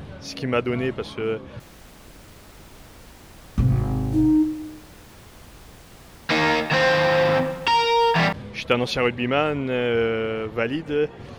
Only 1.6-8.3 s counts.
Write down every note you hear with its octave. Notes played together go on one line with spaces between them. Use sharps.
G#1 C3
D#4
A#3 D#4
D#2 C4
A#4
E2 G3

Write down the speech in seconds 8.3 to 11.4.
j'étais un ancien rugbyman valide